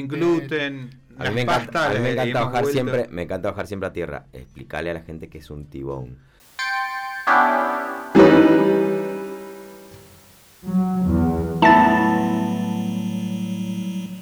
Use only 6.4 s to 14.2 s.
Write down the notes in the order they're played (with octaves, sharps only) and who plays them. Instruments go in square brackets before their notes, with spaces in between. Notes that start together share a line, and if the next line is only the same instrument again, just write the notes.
[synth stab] G5 C6 A6 C#7 D7
B3 C#4 D4 E4 G4
[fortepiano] E3 G3 C#4 D#4 B4
[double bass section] F#3
E2
[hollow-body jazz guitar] A2 B3 [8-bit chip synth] F#3 G3 [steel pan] E4 [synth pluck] A5 A6